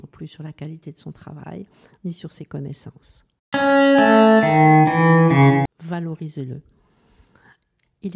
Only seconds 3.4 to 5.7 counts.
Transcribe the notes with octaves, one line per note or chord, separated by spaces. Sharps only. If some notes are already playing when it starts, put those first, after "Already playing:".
C#4
A3
D#3
E3
C#3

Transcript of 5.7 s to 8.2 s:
Valorisez-le il